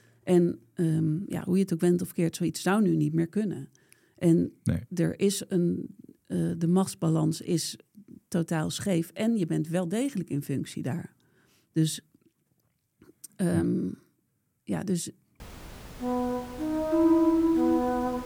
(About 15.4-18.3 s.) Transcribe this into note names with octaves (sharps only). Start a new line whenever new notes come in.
B3
D#4
E4
B3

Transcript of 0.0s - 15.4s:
En ehm, ja, hoe je het ook bent of keert, zoiets zou nu niet meer kunnen. En Nee. er is een. eh, de machtsbalans is totaal scheef. En je bent wel degelijk in functie daar. Dus. ehm, ja, dus